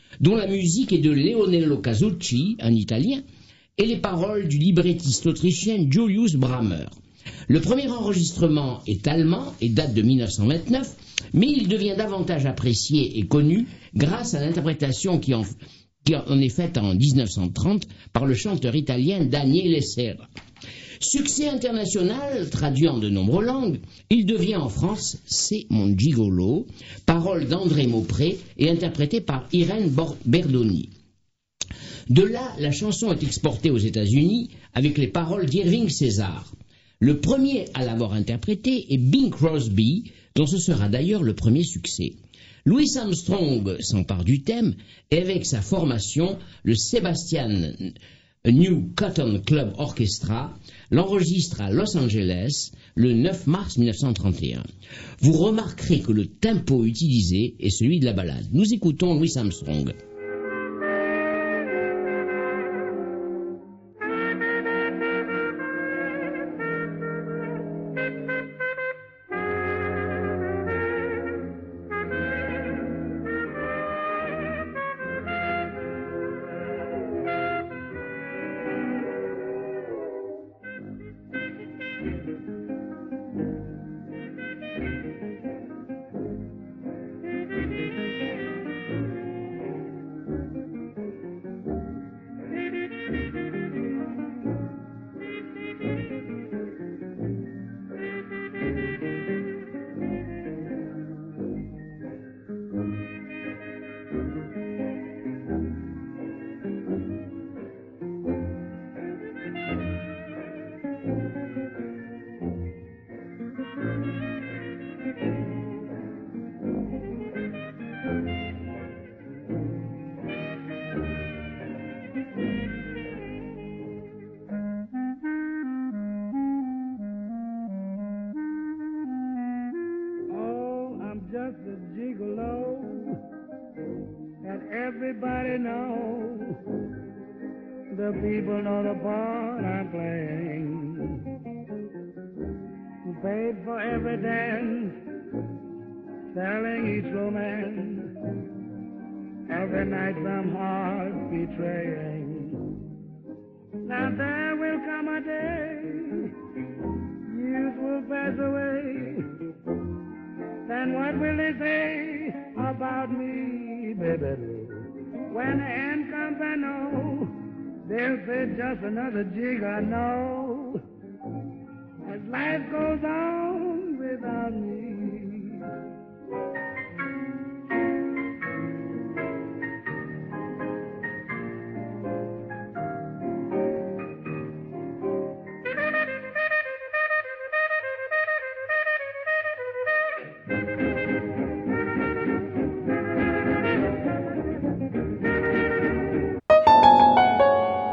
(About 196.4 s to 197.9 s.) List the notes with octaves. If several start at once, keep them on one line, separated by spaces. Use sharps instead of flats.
D#5
A5
G#5
G#5
F#5
C#5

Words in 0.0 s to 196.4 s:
dont la musique est de Leonello Casucci, un Italien, et les paroles du librettiste autrichien Julius Brammer. Le premier enregistrement est allemand et date de 1929, mais il devient davantage apprécié et connu grâce à l'interprétation qui en, qui en est faite en 1930 par le chanteur italien Daniele Serra. Succès international, traduit en de nombreuses langues, il devient en France C'est mon gigolo, parole d'André Maupré et interprété par Irène Berdoni. De là, la chanson est exportée aux États-Unis avec les paroles d'Irving César. Le premier à l'avoir interprété est Bing Crosby, dont ce sera d'ailleurs le premier succès. Louis Armstrong s'empare du thème et avec sa formation, le Sebastian New Cotton Club Orchestra, l'enregistre à Los Angeles le 9 mars 1931. Vous remarquerez que le tempo utilisé est celui de la ballade. Nous écoutons Louis Armstrong. Everybody knows. The people know the part I'm playing. Paid for every dance, selling each romance. Every night some heart betraying. Now there will come a day, youth will pass away. Then what will they say about me, baby? When the end comes, I know they'll say just another jig I know. As life goes on without me.